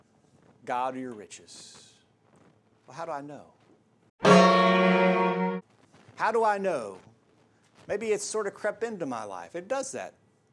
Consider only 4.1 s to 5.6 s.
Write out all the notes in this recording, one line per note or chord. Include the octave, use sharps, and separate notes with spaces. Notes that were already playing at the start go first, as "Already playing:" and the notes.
F3 F#3 G#3 A3 A#4 C5 C#5